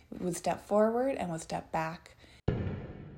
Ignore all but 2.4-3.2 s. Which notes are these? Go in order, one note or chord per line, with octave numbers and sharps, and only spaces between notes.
F#2
G3
D3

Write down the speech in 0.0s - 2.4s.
would step forward and would step back